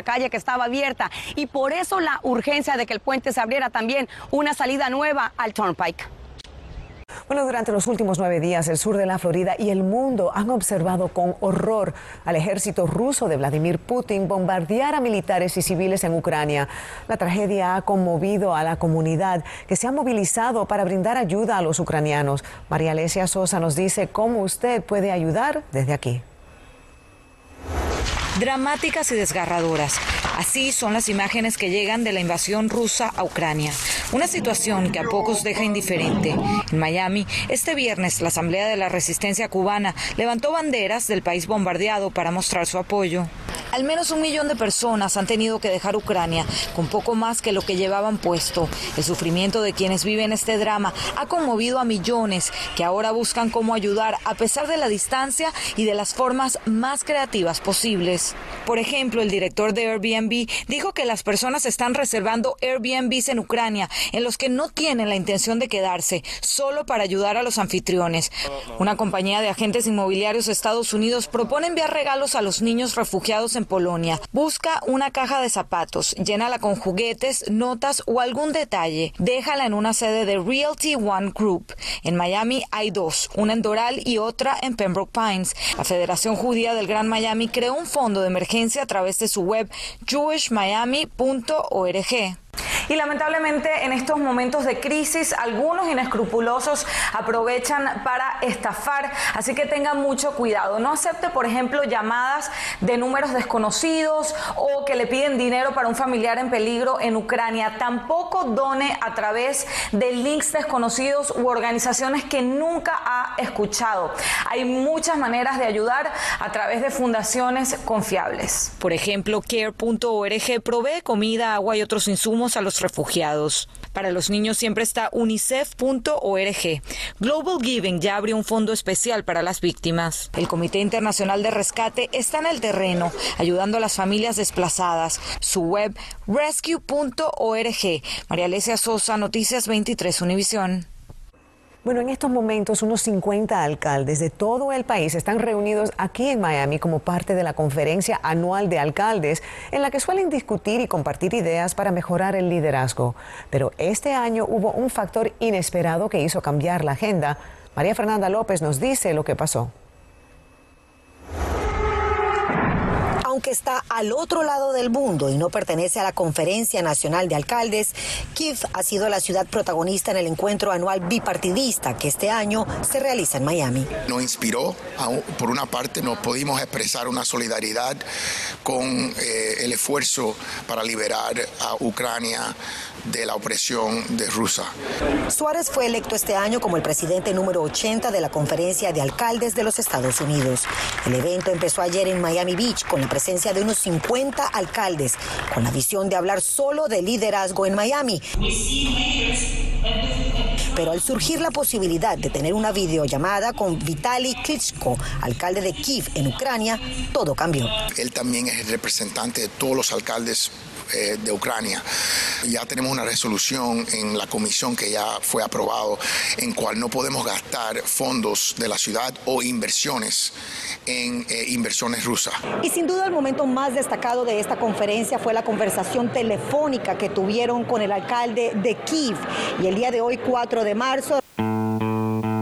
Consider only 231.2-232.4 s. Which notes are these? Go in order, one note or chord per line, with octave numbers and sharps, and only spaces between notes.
A2
A2
A2